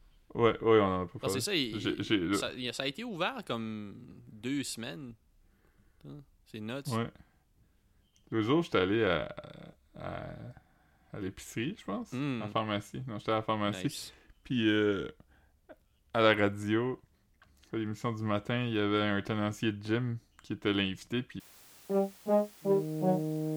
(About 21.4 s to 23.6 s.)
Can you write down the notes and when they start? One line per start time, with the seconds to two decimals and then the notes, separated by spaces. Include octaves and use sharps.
21.90 G3
22.28 G#3
22.64 D#3 G3
23.02 F#3